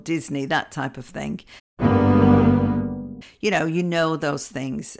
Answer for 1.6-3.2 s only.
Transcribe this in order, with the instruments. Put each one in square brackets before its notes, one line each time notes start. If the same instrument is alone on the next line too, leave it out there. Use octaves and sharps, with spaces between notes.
[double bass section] G#1 G2 D3 G3 A#3 B3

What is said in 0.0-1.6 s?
Disney, that type of thing.